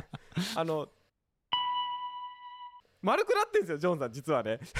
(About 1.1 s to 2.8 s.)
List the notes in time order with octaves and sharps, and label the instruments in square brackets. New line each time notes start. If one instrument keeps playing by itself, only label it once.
[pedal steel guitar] B5